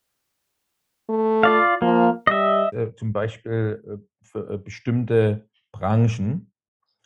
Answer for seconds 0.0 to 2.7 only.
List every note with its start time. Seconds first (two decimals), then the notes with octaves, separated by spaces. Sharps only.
1.09 A3
1.43 F4 D5 F5
1.82 F3 A#3
2.27 G3 D#5 E5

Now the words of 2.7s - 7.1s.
äh, zum Beispiel äh, für äh, bestimmte Branchen,